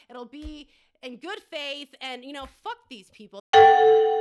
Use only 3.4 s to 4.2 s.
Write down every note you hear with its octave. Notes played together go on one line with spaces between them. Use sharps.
A4 F#5 G5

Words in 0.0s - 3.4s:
It'll be in good faith. And, you know, fuck these people.